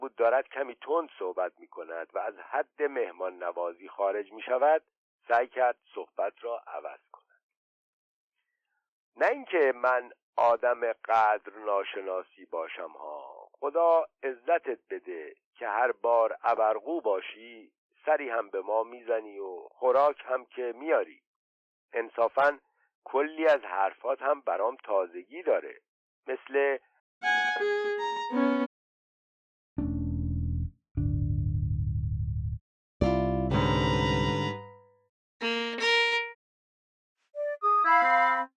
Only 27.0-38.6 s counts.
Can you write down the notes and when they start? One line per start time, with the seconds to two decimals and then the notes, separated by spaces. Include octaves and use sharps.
27.23 F#5 G#5
27.59 G#4
27.99 A#5
28.31 B3 C#4
29.78 E1 A3 C#4 D4
30.97 D1 G1 D4
33.01 C2 E4 F4 D5
33.51 G#2 D3 G3 C#4 G4 B4 A#5
35.41 A#3
35.80 A#4
37.35 D5
37.63 G#4 D#6
37.85 E4 F5 B5
38.03 C4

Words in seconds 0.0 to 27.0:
بود دارد کمی تند صحبت می کند و از حد مهمان نوازی خارج می شود سعی کرد صحبت را عوض نه اینکه من آدم قدر ناشناسی باشم ها. خدا عزتت بده که هر بار ابرقو باشی سری هم به ما می‌زنی و خوراک هم که میاری. انصافا کلی از حرفات هم برام تازگی داره. مثل